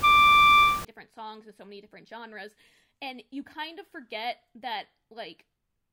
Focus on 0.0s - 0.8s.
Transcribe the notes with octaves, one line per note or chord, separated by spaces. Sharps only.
D6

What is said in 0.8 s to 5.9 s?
different songs and so many different genres and you kind of forget that like